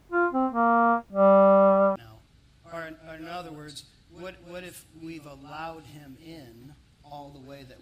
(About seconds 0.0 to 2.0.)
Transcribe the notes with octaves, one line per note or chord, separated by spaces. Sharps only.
F4
C4
A#3
G3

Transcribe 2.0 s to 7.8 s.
now? Or in, or in other words, what, what if we've allowed Him in all the way that